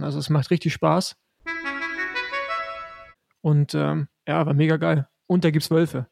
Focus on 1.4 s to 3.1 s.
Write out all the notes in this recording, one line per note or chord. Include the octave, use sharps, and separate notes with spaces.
E4
C#4
E4
F#4
B4
C#5
E5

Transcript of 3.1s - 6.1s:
Und ähm, ja, war mega geil. Und da gibt's Wölfe.